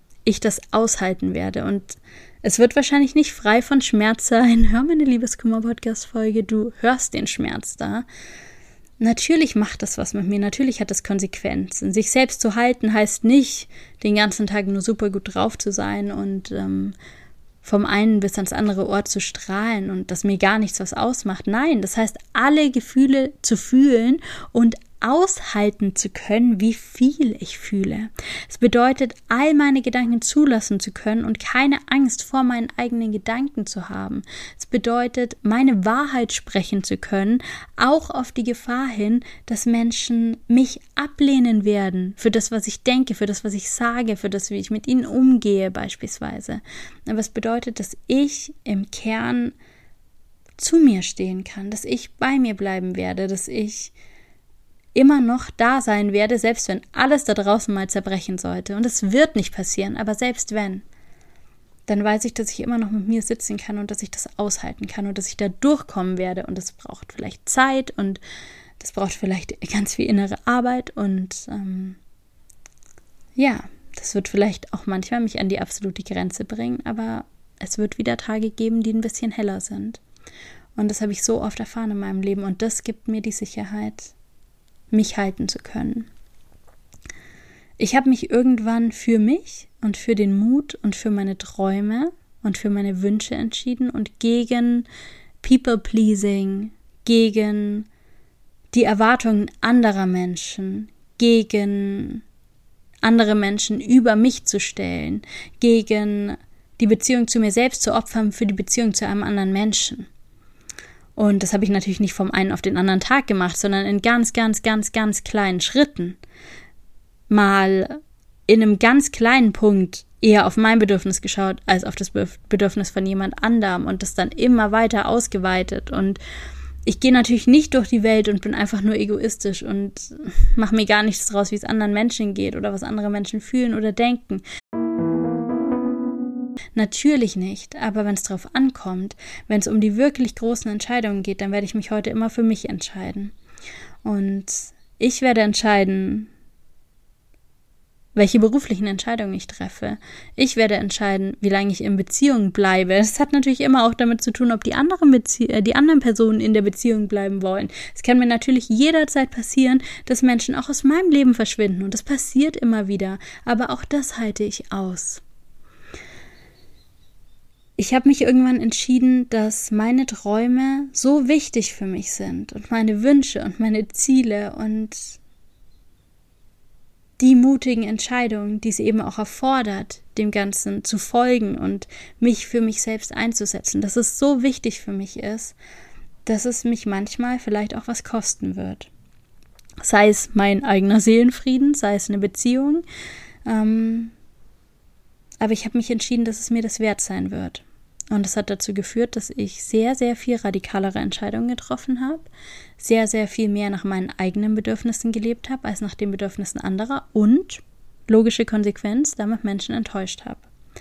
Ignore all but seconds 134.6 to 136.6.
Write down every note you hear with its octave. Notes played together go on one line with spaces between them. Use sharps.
A#3 E4
E3
B3
A#3
B3 E4
C#4
B3 E4